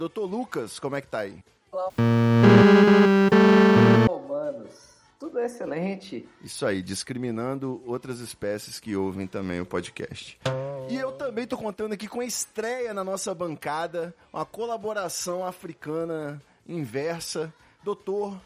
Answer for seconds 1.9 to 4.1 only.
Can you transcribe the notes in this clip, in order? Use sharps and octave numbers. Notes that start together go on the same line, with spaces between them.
A#2
G3 G#3
G3
G3 A3
A#2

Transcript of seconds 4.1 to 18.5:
humanos. Tudo excelente. Isso aí, discriminando outras espécies que ouvem também o podcast. E eu também tô contando aqui com a estreia na nossa bancada, uma colaboração africana inversa. Doutor